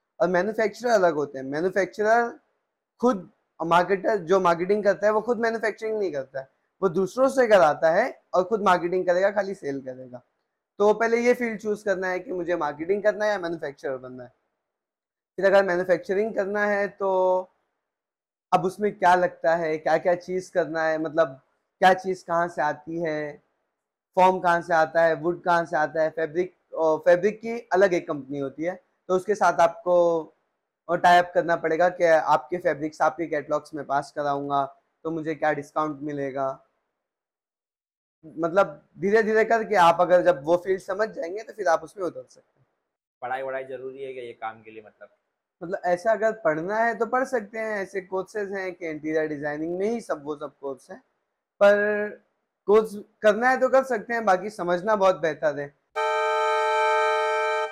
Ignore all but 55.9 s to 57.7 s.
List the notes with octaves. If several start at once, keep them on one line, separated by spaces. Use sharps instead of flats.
A4 D#5 G5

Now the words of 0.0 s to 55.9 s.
और मैन्युफैक्चरर अलग होते हैं। मैन्युफैक्चरर खुद मार्केटर जो मार्केटिंग करता है, वो खुद मैन्युफैक्चरिंग नहीं करता है। वो दूसरों से कराता है और खुद मार्केटिंग करेगा, खाली सेल करेगा। तो पहले ये फ़ील्ड चूज़ करना है कि मुझे मार्केटिंग करना है या मैन्युफैक्चरर बनना है। फिर अगर मैन्युफैक्चरिंग करना है तो अब उसमें क्या लगता है क्या क्या चीज़ करना है मतलब क्या चीज़ कहाँ से आती है फॉर्म कहाँ से आता है वुड कहाँ से आता है फैब्रिक फैब्रिक की अलग एक कंपनी होती है। तो उसके साथ आपको टाइप करना पड़ेगा कि आपके फैब्रिक्स आपके कैटलॉग्स में पास कराऊँगा तो मुझे क्या डिस्काउंट मिलेगा। मतलब धीरे धीरे करके आप अगर जब वो फ़ील्ड समझ जाएँगे तो फिर आप उसमें उतर सकते हैं। पढ़ाई वढ़ाई ज़रूरी है क्या ये काम के लिए मतलब? मतलब ऐसा अगर पढ़ना है तो पढ़ सकते हैं ऐसे कोर्सेज हैं कि इंटीरियर डिज़ाइनिंग में ही सब वो सब कोर्स हैं। पर कोर्स करना है तो कर सकते हैं बाकी समझना बहुत बेहतर है